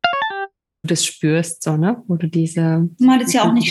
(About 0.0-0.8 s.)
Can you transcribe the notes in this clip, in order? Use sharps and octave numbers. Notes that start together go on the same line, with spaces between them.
F5
C#5
A5
G4